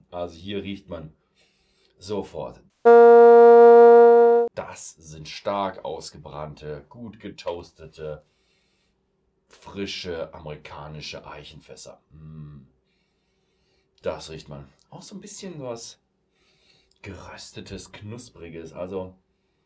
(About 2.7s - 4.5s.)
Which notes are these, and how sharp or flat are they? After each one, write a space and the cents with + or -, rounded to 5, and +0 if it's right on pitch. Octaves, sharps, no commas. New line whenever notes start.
A#3 +15